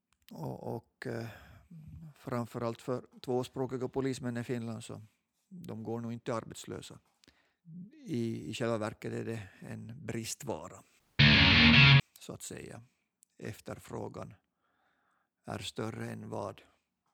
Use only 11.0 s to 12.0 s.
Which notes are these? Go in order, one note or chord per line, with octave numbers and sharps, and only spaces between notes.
D2
F#2
D#2
C#3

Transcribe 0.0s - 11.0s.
Och, och eh, framförallt för tvåspråkiga polismän i Finland så de går nog inte arbetslösa. I, I själva verket är det en bristvara,